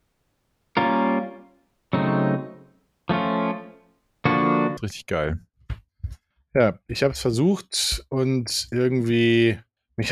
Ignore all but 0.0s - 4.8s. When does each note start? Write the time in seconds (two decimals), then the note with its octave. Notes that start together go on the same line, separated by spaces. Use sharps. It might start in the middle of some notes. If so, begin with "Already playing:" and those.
0.77 G3 A#3 C#4 F4 A#4
1.93 C#3 F#3 A3 C4 D#4
3.09 F3 A3 C#4 F4
4.25 D3 F3 A#3 D4 F#4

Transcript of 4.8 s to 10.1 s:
es richtig geil. Ja, ich habe es versucht und irgendwie mich